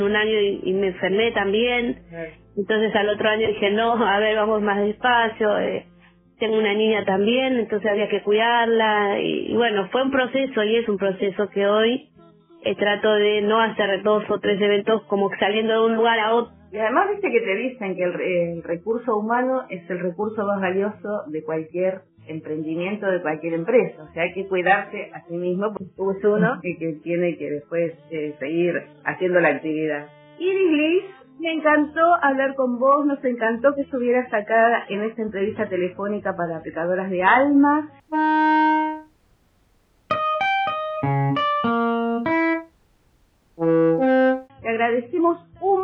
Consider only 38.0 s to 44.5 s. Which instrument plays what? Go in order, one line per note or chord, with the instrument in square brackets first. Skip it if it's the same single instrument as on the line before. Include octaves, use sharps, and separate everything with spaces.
[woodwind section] D#4
[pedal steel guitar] D#5
G5
D#5
C#3
D5
A#3
E4
[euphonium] E3
C4